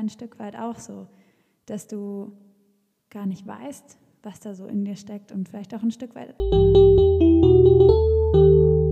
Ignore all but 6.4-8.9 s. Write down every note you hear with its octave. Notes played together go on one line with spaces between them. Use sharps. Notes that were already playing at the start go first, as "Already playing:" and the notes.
Already playing: A1 G4
G2 E3 G4
G4
E2 G4
E4
B2 F#4
G4
G4
D#2 A4
D#3 G4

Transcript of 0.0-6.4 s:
ein Stück weit auch so, dass du gar nicht weißt, was da so in dir steckt und vielleicht auch ein Stück weit